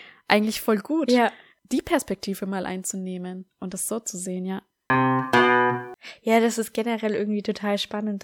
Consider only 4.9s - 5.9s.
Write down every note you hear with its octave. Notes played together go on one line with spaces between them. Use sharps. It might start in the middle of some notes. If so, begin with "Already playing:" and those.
Already playing: C3
B2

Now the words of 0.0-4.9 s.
Eigentlich voll gut, Ja. die Perspektive mal einzunehmen und das so zu sehen, ja.